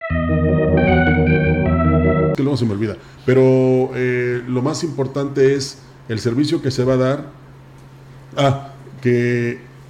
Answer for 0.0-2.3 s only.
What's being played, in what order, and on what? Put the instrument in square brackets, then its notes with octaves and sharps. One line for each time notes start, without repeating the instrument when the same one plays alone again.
[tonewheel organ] E5
E2 D#5
D#3
F#3
E2
G5
E2 F#5
D#3
F#3 G5
E2
E2 E5
D#3
F#3